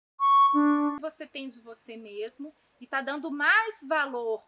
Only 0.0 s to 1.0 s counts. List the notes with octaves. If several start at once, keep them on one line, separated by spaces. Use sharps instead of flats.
C#6
D4